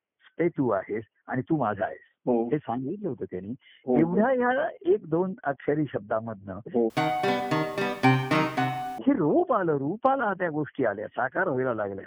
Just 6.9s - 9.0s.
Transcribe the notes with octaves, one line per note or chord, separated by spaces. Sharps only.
D#3 F#5
G3 B3
D#3
G3 B3
C3 G5
D#3 F#3 D#4
C3 F#5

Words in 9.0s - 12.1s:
हे रूप आलं रूपाला त्या गोष्टी आल्या साकार व्हायला लागल्या.